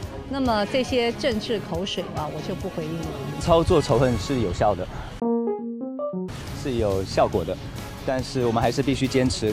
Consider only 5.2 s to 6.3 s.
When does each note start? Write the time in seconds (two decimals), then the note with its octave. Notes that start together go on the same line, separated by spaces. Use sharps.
5.22 A#3
5.47 G#4
5.59 A#3
5.81 C4
5.99 D5
6.13 F#3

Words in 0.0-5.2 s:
那么这些政治口水啊，我就不回应了。操作仇恨是有效的，